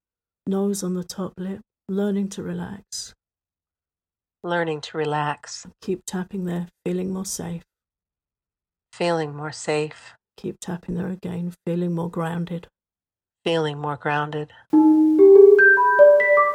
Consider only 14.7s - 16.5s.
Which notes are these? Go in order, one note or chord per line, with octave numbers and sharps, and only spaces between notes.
D#4
G4
G#4
G6
B5
D5
B6
D6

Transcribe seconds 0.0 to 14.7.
nose on the top lip, learning to relax. Learning to relax. Keep tapping there, feeling more safe. Feeling more safe. Keep tapping there again, feeling more grounded. Feeling more grounded.